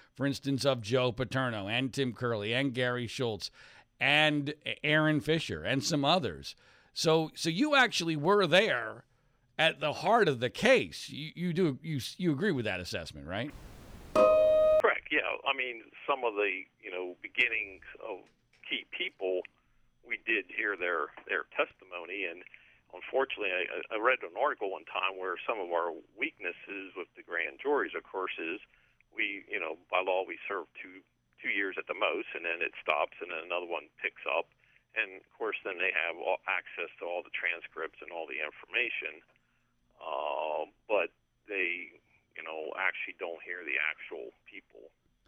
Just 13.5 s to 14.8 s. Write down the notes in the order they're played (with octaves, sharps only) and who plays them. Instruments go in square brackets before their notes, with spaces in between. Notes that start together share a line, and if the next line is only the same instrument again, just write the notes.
[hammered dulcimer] D#5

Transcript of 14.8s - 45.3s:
Correct. Yeah. I mean, some of the you know beginnings of key people, we did hear their their testimony, and unfortunately, I, I read an article one time where some of our weaknesses with the grand juries, of course, is we you know by law we serve two two years at the most, and then it stops, and then another one picks up and of course then they have all, access to all the transcripts and all the information uh, but they you know actually don't hear the actual people